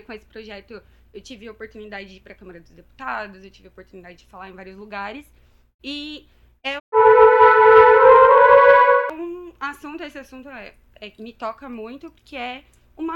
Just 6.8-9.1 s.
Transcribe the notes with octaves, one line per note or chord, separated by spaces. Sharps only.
A4 B4
A4 B4
A4 B4
A#4 C5
B4 C#5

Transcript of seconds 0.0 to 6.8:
Com esse projeto, eu tive a oportunidade de ir para a Câmara dos Deputados, eu tive a oportunidade de falar em vários lugares. E é